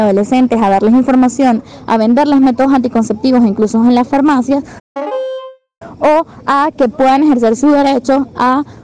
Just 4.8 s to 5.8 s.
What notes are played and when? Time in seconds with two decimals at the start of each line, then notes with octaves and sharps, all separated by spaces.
4.96 C#4
5.01 D4
5.06 G#4
5.11 C5